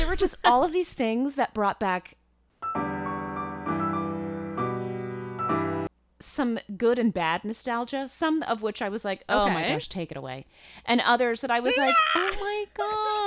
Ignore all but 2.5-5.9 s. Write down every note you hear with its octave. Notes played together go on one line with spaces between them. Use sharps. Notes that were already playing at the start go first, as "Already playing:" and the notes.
E6
E2 D3 G3 D6
C#6
D6
G2 E3 G3 D6
E6
D6
B2 G3 D6
E6
G2 E3 G3 D6